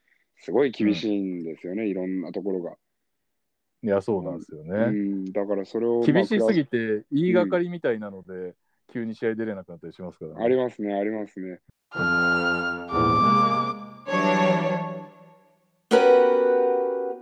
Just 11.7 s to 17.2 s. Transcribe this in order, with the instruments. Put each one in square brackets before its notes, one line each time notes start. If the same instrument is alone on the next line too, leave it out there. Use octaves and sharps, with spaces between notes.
[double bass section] F2 [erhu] F6
[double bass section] A#1 E2 G#2 [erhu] D6
[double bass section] C3 G#3 A#3
[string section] E3 F#3 G3 D4 C#5
[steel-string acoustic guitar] B3 C#4 F#4 G4 A#4 B4